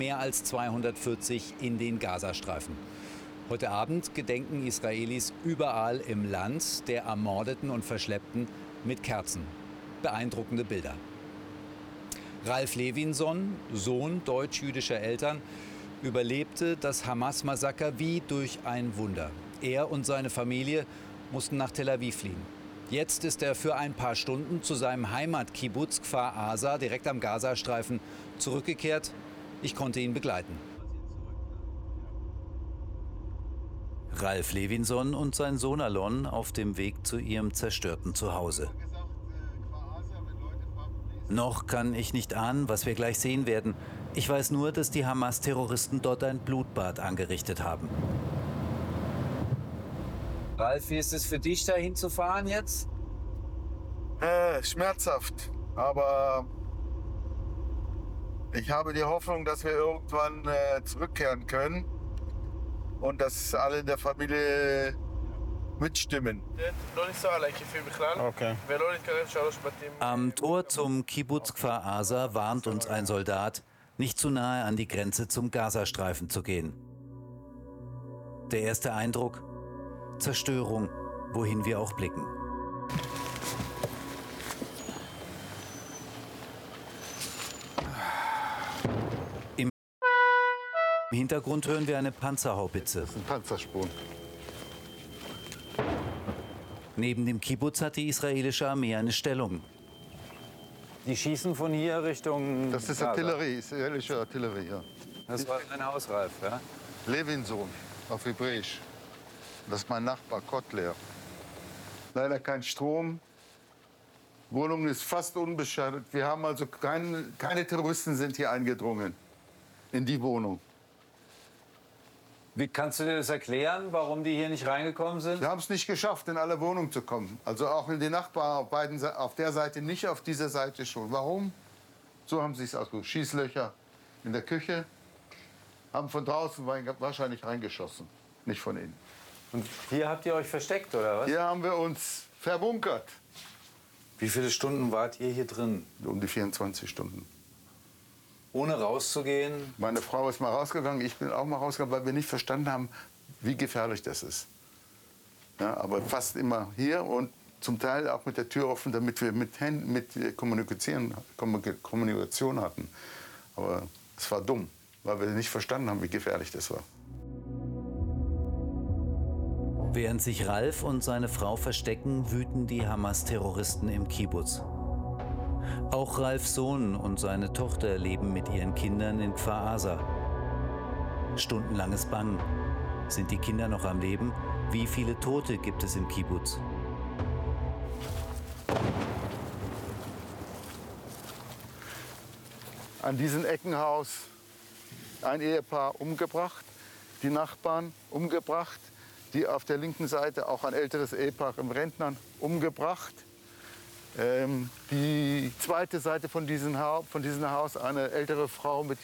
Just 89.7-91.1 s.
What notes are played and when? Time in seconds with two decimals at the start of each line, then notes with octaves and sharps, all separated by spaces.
90.04 B4
90.75 E5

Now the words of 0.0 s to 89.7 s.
mehr als 240 in den Gazastreifen. Heute Abend gedenken Israelis überall im Land der Ermordeten und Verschleppten mit Kerzen. Beeindruckende Bilder. Ralf Levinson, Sohn deutsch-jüdischer Eltern, überlebte das Hamas-Massaker wie durch ein Wunder. Er und seine Familie mussten nach Tel Aviv fliehen. Jetzt ist er für ein paar Stunden zu seinem Heimat-Kibbutz Kfar Asa direkt am Gazastreifen zurückgekehrt. Ich konnte ihn begleiten. Ralf Levinson und sein Sohn Alon auf dem Weg zu ihrem zerstörten Zuhause. Noch kann ich nicht ahnen, was wir gleich sehen werden. Ich weiß nur, dass die Hamas-Terroristen dort ein Blutbad angerichtet haben. Ralf, wie ist es für dich, da hinzufahren jetzt? Äh, schmerzhaft, aber ich habe die Hoffnung, dass wir irgendwann äh, zurückkehren können und dass alle in der Familie mitstimmen. Okay. Am Tor zum Kibbutz Kfar Asa warnt uns ein Soldat, nicht zu nahe an die Grenze zum Gazastreifen zu gehen. Der erste Eindruck? Zerstörung, wohin wir auch blicken. Im